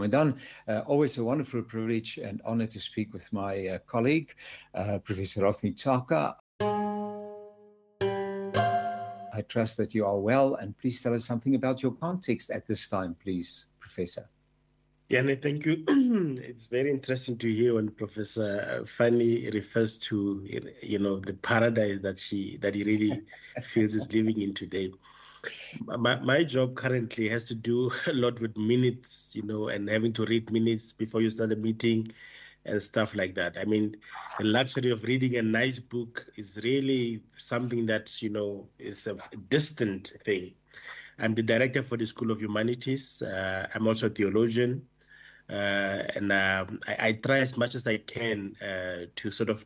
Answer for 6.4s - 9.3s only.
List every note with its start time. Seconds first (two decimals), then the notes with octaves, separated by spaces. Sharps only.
6.60 G#3
8.01 G3
8.54 C5 C#5 F5